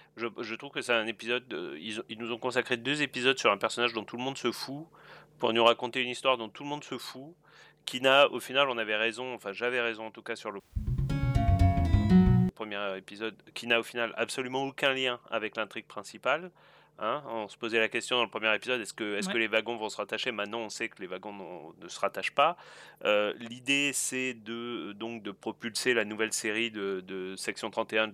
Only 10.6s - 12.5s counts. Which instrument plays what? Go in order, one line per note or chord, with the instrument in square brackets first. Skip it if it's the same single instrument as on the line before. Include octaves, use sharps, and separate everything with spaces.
[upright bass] A2
B2
C#3
[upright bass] D3 [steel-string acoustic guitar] C#4
[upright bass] B2
[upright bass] A2 [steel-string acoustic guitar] C#3
[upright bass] F#2
[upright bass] F#2 [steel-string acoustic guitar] C#3
[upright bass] E2
[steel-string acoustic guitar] E4
[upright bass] G#2
[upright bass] G#2 [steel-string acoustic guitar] F#3
[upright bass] B2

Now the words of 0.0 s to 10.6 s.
Je, trouve que c'est un épisode. de- ils, ils nous ont consacré deux épisodes sur un personnage dont tout le monde se fout, pour nous raconter une histoire dont tout le monde se fout qui n'a au final on avait raison enfin j'avais raison en tout cas sur le